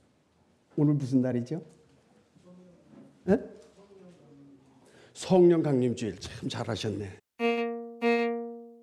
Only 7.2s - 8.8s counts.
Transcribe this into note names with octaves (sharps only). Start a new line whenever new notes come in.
A#3
A#3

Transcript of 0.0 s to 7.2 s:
오늘 무슨 날이죠? 예? 성령 강림 주일 참 잘하셨네.